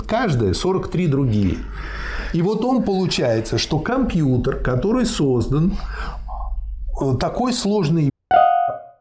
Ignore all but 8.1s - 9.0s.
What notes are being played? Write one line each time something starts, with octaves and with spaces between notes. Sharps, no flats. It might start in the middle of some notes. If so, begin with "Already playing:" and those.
D#5 F5 F#5